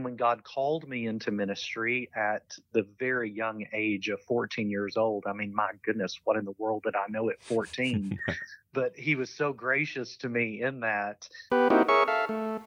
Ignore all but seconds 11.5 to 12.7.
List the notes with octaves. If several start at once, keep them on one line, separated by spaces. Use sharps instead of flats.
B3 G4 B4
A#3 C4 D#4 E4 F#4 G4
G#4 A#4 C#5 E5 C#6
A4 E5 F5
A3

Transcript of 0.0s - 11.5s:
when God called me into ministry at the very young age of 14 years old, I mean, my goodness, what in the world did I know at 14? but He was so gracious to me in that.